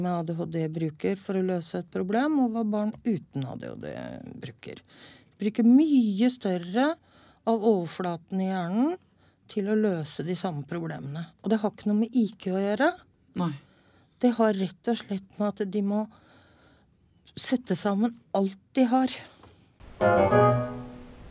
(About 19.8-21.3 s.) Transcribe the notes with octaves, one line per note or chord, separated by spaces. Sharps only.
G#2 F4
G2
B2 G#4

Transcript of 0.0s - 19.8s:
med ADHD bruker for å løse et problem, og hva barn uten ADHD bruker. De bruker mye større av overflaten i hjernen til å løse de samme problemene. Og det har ikke noe med IQ å gjøre. Nei. Det har rett og slett med at de må sette sammen alt de har.